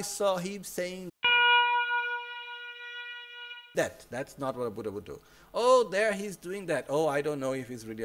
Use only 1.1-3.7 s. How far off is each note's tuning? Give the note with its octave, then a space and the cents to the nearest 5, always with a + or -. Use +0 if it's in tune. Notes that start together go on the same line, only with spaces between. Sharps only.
B4 -45